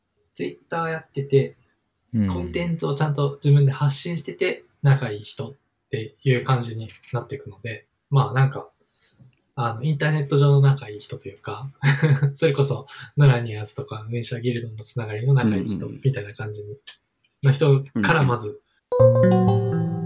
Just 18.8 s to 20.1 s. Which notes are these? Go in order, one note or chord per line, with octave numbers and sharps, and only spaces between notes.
B4
A#2 C5
C5
F#3
F#4
A2 G4
E3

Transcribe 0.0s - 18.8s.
ツイッターやってて、うんコンテンツをちゃんと自分で発信してて、仲いい人っていう感じになっていくので、まあなんか、あの、インターネット上の仲いい人というか、それこそ、ノラニアーズとか、メンシャーギルドのつながりの仲いい人うんうんみたいな感じにの人からまず、